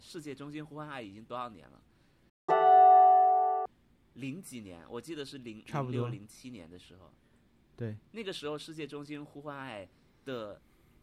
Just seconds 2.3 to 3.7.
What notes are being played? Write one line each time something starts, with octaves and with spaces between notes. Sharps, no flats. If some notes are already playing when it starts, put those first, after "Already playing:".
G4 A4 E5 F#5